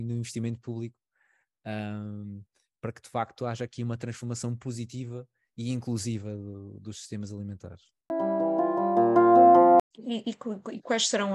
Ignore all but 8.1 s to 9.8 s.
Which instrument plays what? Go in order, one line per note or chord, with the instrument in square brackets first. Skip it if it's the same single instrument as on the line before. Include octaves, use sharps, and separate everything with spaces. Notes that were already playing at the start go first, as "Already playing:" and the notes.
Already playing: [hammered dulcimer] C#4 E4
G3
E3
F4
G3
A#2
F4
C4
F3